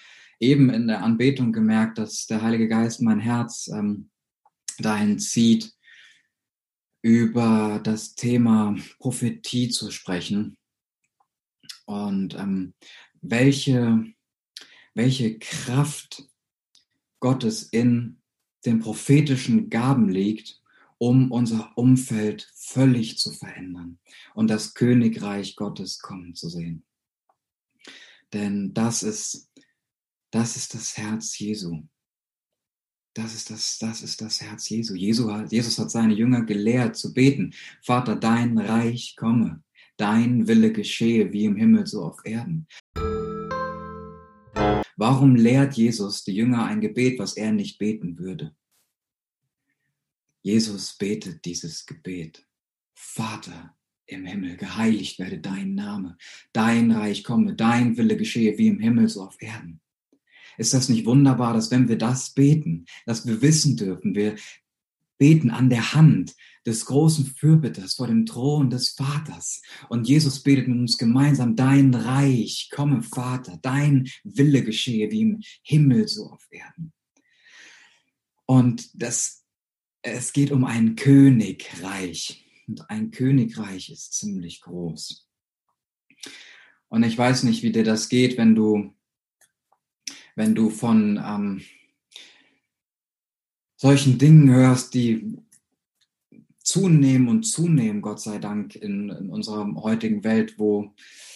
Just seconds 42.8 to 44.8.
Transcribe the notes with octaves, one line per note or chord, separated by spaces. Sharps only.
E2 G#3 A4 E6
C5
C2 G#2 F#4 A4 C#5 E5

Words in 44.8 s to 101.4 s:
Warum lehrt Jesus die Jünger ein Gebet, was er nicht beten würde? Jesus betet dieses Gebet. Vater im Himmel, geheiligt werde dein Name, dein Reich komme, dein Wille geschehe wie im Himmel so auf Erden. Ist das nicht wunderbar, dass wenn wir das beten, dass wir wissen dürfen, wir beten an der Hand des großen Fürbitters vor dem Thron des Vaters. Und Jesus betet mit uns gemeinsam, dein Reich komme, Vater, dein Wille geschehe wie im Himmel so auf Erden. Und das es geht um ein Königreich. Und ein Königreich ist ziemlich groß. Und ich weiß nicht, wie dir das geht, wenn du, wenn du von ähm, solchen Dingen hörst, die zunehmen und zunehmen, Gott sei Dank, in, in unserer heutigen Welt, wo